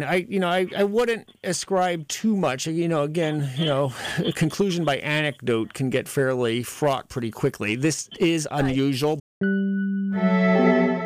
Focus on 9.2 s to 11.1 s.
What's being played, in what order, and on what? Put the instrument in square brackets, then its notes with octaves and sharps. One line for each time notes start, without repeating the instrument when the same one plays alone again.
[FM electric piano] G3 F#6
[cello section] F#3 A4 E5
[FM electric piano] B3 G4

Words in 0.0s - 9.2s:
I you know I, I wouldn't ascribe too much. You know, again, you know, a conclusion by anecdote can get fairly fraught pretty quickly. This is unusual, right.